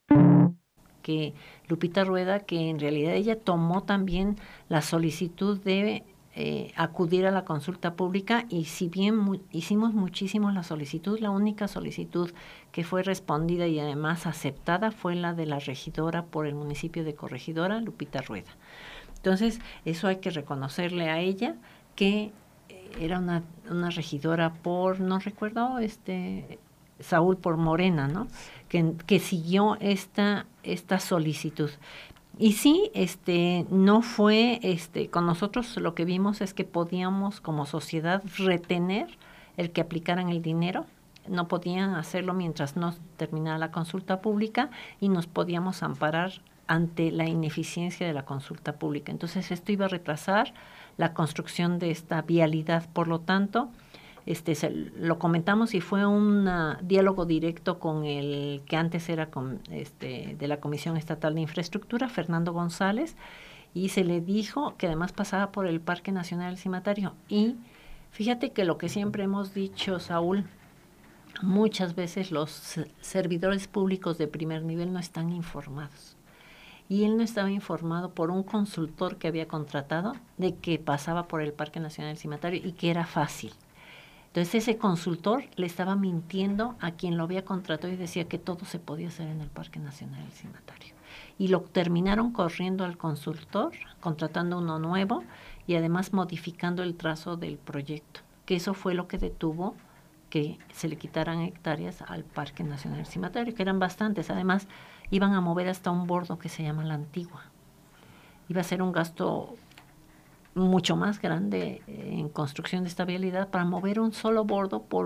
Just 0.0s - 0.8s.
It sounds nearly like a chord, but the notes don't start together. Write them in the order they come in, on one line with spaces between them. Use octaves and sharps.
D4 C#3 F3